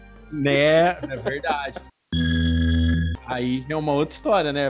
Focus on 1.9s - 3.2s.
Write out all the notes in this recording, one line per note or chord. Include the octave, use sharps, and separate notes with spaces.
E2 G#6